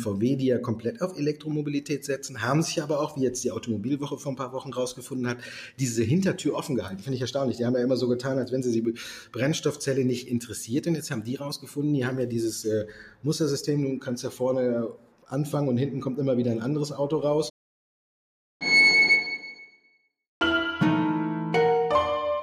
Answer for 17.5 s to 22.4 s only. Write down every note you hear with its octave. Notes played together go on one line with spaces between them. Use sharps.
C#7
E4 F6 F#7
E3 A3 D#4
A#4 F#5
D5 C6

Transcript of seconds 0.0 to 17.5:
VW, die ja komplett auf Elektromobilität setzen, haben sich aber auch, wie jetzt die Automobilwoche vor ein paar Wochen rausgefunden hat, diese Hintertür offen gehalten. Finde ich erstaunlich. Die haben ja immer so getan, als wenn sie die Brennstoffzelle nicht interessiert. Und jetzt haben die rausgefunden, die haben ja dieses äh, Mustersystem, du kannst ja vorne anfangen und hinten kommt immer wieder ein anderes Auto raus.